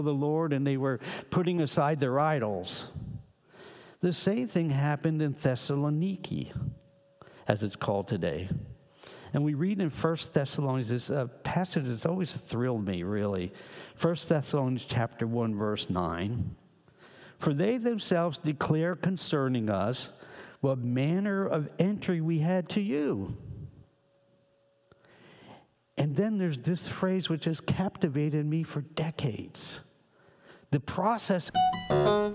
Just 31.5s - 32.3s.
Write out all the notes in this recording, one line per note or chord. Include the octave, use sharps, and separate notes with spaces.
F#5
B5
D2
G#3